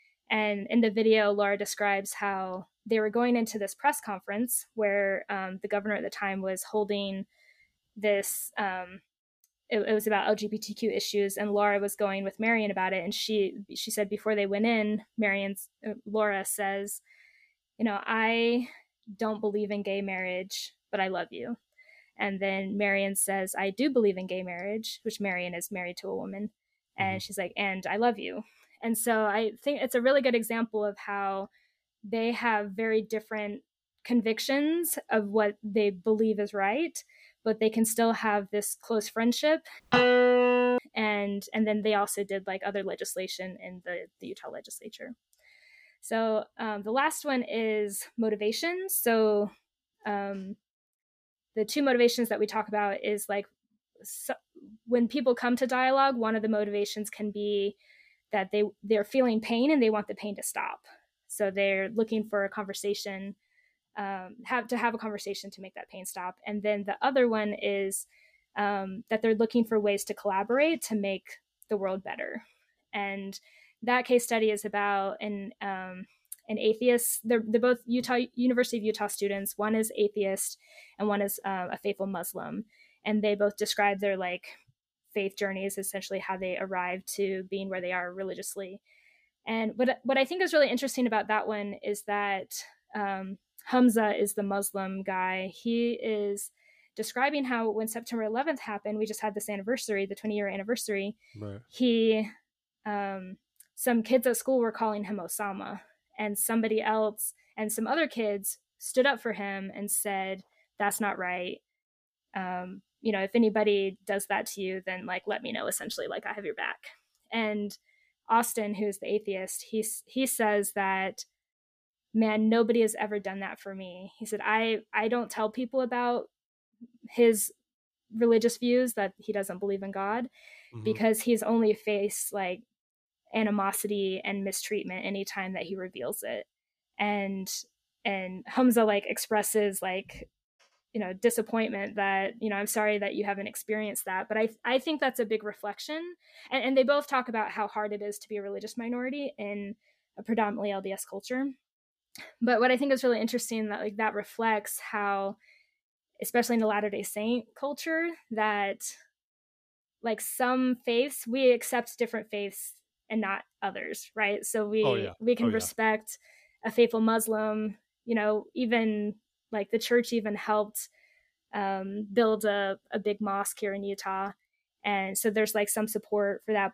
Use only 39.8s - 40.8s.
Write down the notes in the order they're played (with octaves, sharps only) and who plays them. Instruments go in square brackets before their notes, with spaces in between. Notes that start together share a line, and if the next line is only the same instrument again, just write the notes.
[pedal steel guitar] B3